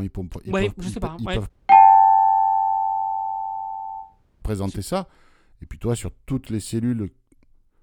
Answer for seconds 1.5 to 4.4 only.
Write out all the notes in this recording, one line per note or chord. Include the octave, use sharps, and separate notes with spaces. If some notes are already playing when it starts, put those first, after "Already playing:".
G5 A5